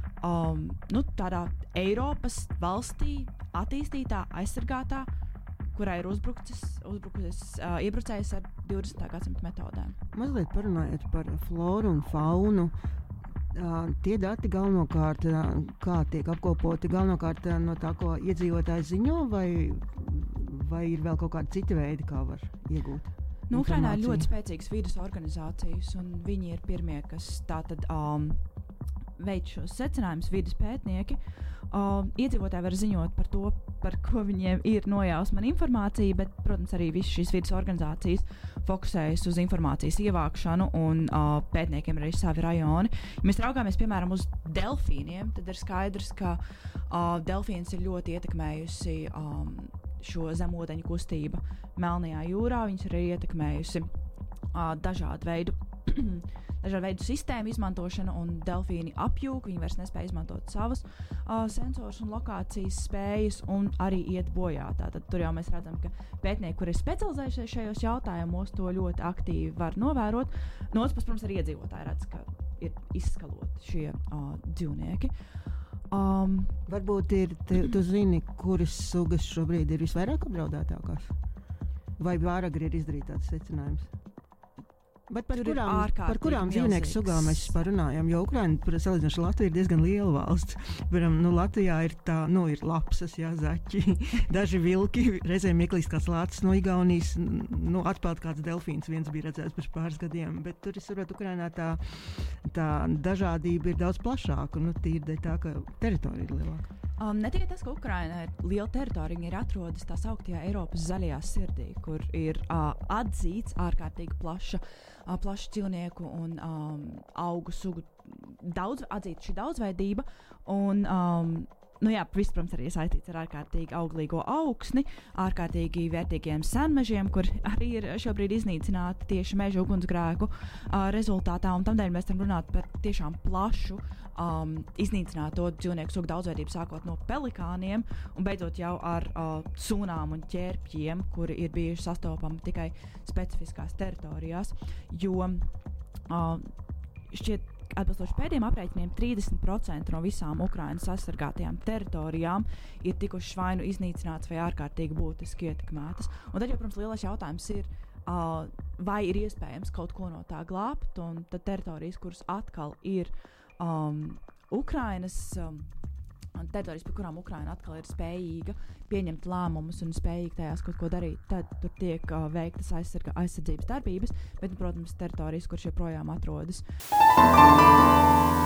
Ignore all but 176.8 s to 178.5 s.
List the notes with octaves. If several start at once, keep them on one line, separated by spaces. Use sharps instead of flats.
G#5
A5
B5
E2 A5 C6
D6
D3 A5 C6
C6
D3 B5 D6
E2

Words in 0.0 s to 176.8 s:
um, nu, tādā Eiropas valstī, attīstītā, aizsargātā, kurai ir uzbrucis, uzbrucis uh, iebrucējs ar 20. gadsimta metodēm. Mazliet parunājiet par floru un faunu. Uh, tie dati galvenokārt, uh, kā tiek apkopoti, galvenokārt uh, no tā, ko iedzīvotāji ziņo, vai, vai ir vēl kaut kādi citi veidi, kā var iegūt? Nu, Ukrainā ir ļoti spēcīgas vidus organizācijas, un viņi ir pirmie, kas tātad um, veids šos secinājumus, vidus pētnieki. Uh, iedzīvotāji var ziņot par to, par ko viņiem ir nojausma informācija, bet, protams, arī visas šīs vidas organizācijas fokusējas uz informācijas ievākšanu, un uh, pētniekiem ir arī savi rajoni. Ja mēs raugāmies, piemēram, uz delfīniem, tad ir skaidrs, ka uh, delfīns ir ļoti ietekmējusi um, šo zemūdeņu kustību Melnajā jūrā. Viņas ir arī ietekmējusi uh, dažādu veidu dažādu veidu sistēmu izmantošana, un delfīni apjūg, viņi vairs nespēja izmantot savas uh, sensorus un lokācijas spējas, un arī iet bojā. Tātad tur jau mēs redzam, ka pētnieki, kuri ir specializējušies šajos jautājumos, to ļoti aktīvi var novērot. No otras puses, protams, arī iedzīvotāji redz, ka ir izskaloti šie uh, dzīvnieki. Um, Varbūt ir, te, tu zini, kuras sugas šobrīd ir visvairāk apdraudētākās? Vai vairāk ir izdarīts tāds secinājums? Bet par Tur kurām, par kurām dzīvnieku sugām mēs parunājam? Jo Ukraiņa, salīdzinoši Latvija, ir diezgan liela valsts. Piemēram, nu, Latvijā ir tā, nu, ir lapsas, jā, zaķi, daži vilki, reizēm ieklīst kāds lācis no Igaunijas, nu, atpeld kāds delfīns, viens bija redzēts pirms pāris gadiem. Bet tur, es saprotu, Ukraiņā tā, tā dažādība ir daudz plašāka, nu, tīri tā, ka teritorija ir lielāka. Um, ne tikai tas, ka Ukraina ir liela teritorija, viņa ir atrodas tā sauktajā Eiropas zaļajā sirdī, kur ir uh, atzīts ārkārtīgi plaša, uh, plaša dzīvnieku un um, augu sugu daudz, atzīta šī daudzveidība. Un, um, nu jā, viss, protams, arī saistīts ar ārkārtīgi auglīgo augsni, ārkārtīgi vērtīgiem senmežiem, kur arī ir šobrīd iznīcināti tieši meža ugunsgrēku uh, rezultātā. Tādēļ mēs varam runāt par tiešām plašu um, iznīcināto dzīvnieku sugu daudzveidību, sākot no pelikāniem un beidzot jau ar uh, sūnām un ķērpjiem, kuri ir bijuši sastopami tikai specifiskās teritorijās. Jo uh, šķiet, Atbilstoši pēdējiem aprēķiniem, 30% no visām Ukraiņas aizsargātajām teritorijām ir tikušas vai nu iznīcinātas, vai ārkārtīgi būtiski ietekmētas. Un tad, jau, protams, lielais jautājums ir, uh, vai ir iespējams kaut ko no tā glābt, un tad teritorijas, kuras atkal ir um, Ukraiņas. Um, teritorijas, pie kurām Ukraina atkal ir spējīga pieņemt lēmumus un spējīga tajās kaut ko darīt, tad tur tiek uh, veiktas aizsarga, aizsardzības darbības. Bet, nu, protams, teritorijas, kur joprojām atrodas